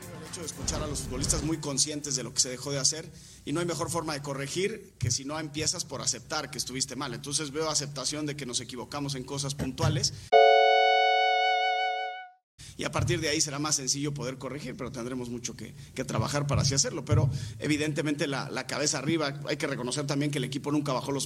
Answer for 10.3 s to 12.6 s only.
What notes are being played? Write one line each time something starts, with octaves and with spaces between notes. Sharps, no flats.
A4 C#5 F5 F#5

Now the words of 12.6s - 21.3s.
y a partir de ahí será más sencillo poder corregir, pero tendremos mucho que, trabajar para así hacerlo. Pero evidentemente la, cabeza arriba, hay que reconocer también que el equipo nunca bajó los